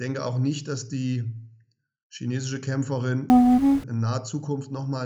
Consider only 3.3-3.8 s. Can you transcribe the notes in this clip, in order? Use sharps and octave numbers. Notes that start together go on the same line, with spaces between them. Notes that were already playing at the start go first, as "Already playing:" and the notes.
Already playing: B3
C#4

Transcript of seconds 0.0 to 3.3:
denke auch nicht, dass die chinesische Kämpferin